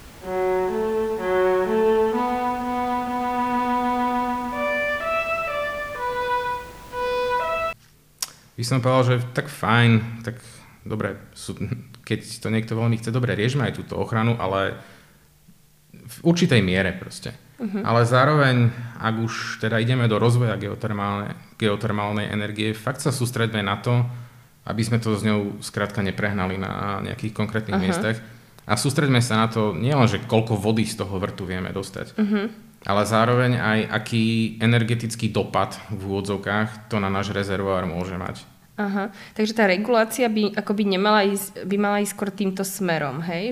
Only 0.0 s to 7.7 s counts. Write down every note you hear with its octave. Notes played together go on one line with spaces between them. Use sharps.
F#3
A3
F#3
A3
B3
B3
B3
D5
E5
D5
B4
B4
E5